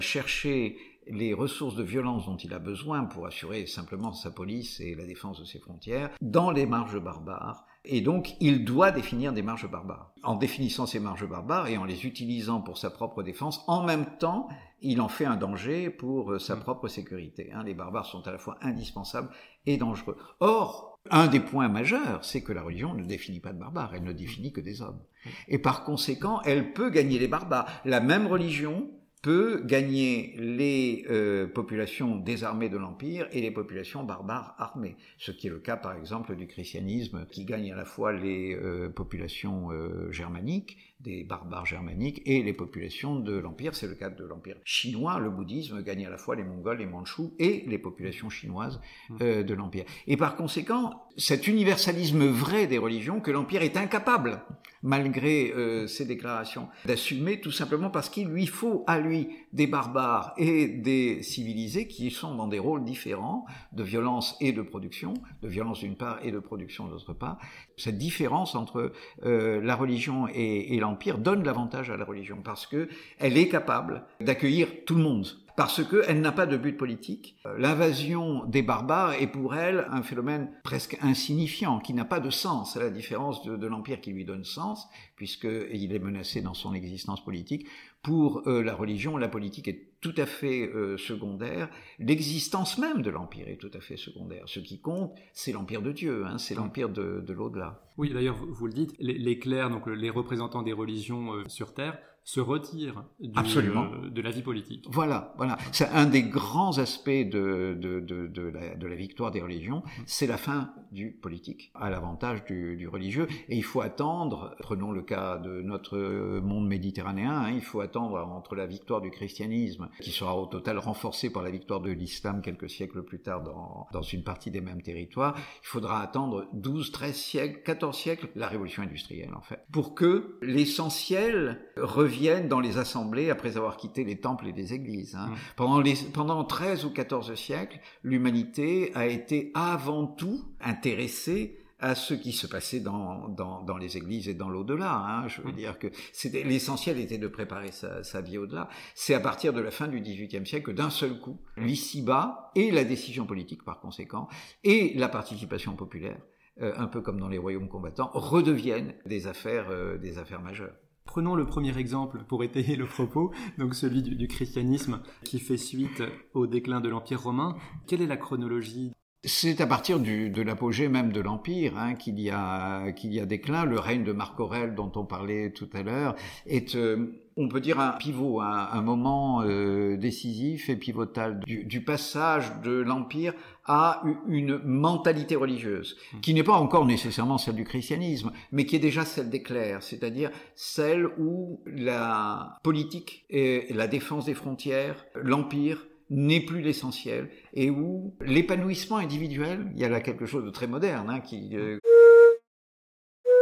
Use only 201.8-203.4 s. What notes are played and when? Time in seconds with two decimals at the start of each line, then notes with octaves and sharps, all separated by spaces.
201.86 A#4
203.26 B4